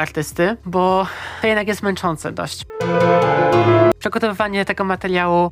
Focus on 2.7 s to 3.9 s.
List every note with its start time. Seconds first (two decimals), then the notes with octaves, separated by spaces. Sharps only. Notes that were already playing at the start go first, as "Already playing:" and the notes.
Already playing: A4
2.80 F3 B4
2.94 B4
3.00 F3 A4
3.12 A4
3.22 D3 G#4
3.37 F4
3.52 A2 F4
3.68 E4